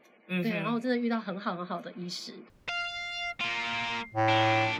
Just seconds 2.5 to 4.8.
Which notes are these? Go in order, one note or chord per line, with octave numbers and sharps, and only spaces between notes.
F5
A#3 F4
A2
A#2 D4